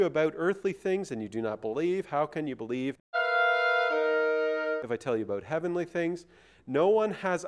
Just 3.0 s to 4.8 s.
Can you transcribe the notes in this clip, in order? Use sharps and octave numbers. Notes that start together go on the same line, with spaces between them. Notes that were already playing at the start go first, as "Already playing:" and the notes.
A#4 B4 E5 F5
D#4 A#4